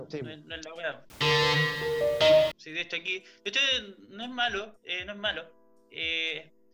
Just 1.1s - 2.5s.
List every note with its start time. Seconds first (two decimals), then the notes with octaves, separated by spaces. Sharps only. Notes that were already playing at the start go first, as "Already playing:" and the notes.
1.22 D3 A#4
1.42 B4
1.81 A#4
2.01 D5
2.21 D#3 D#5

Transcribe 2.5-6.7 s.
Sí, de hecho aquí, de hecho no es malo, eh, no es malo. Eh,